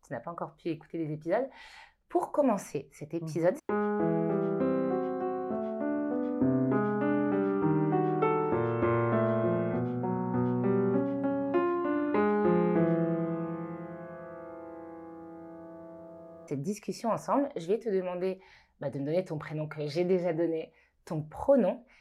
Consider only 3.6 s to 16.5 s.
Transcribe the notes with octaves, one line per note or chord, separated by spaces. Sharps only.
G#3
E3
G3
C4
F#4
F#4
A3
D4
B3
C3
G#3
D4
G3
D#3
F#4
A4
A#2
A#2
A3
F3
B2
F#3
B2
G3
C#4
C#4
F4
D4
G#3
F3
E3